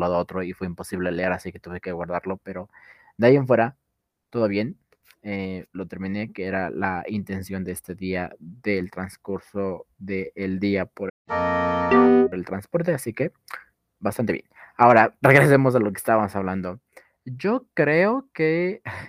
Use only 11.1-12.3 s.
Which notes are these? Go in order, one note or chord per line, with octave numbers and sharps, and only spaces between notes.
F2 A#3 A4 A#4 D#5
B3 G4